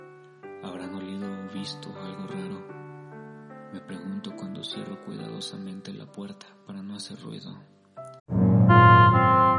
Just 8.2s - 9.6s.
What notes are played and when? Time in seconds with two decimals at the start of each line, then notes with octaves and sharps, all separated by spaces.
8.31 G#1 F#2 A#2
8.69 F4
9.14 C4